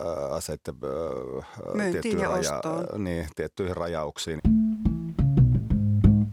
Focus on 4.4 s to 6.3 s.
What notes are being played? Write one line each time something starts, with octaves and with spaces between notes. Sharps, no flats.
A3
E3
C#3
B1
A1
G#2
G#2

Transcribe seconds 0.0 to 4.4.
aseiden tiettyihin, raja, niin, tiettyihin rajauksiin.